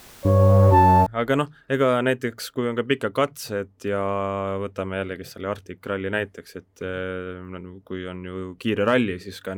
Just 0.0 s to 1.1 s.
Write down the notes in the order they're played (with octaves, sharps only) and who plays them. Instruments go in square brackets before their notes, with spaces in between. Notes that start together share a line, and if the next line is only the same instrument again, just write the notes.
[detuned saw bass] G2 [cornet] C#5
[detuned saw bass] F#2 [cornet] A5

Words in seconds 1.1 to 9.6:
aga noh, ega näiteks kui on ka pikad katsed ja võtame jällegi selle Arctic Rally näiteks, et äh, kui on ju kiire ralli, siis ka